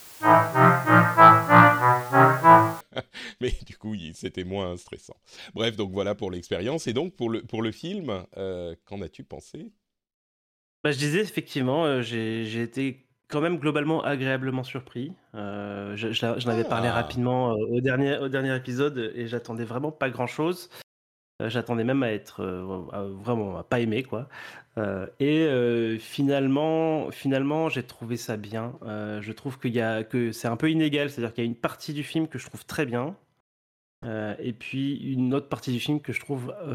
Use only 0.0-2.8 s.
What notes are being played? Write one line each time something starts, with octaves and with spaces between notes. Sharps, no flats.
A2 E3 D#4
C3 F3 D#4
A#2 F3 D#4
A2 E3 E4
A#2 F3 D4
B2
C3 D#3 C#4
A2 E3 E4